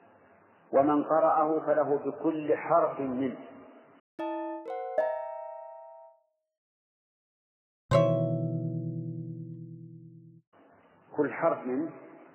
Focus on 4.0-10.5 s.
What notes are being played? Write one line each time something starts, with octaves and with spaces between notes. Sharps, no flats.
E4 D#5 A5
A#4 C5 F#5
D#5 E5 G5 A#5
B2 D#3 E3 C5 C#5 E5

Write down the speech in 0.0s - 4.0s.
ومن قرأه فله بكل حرف منه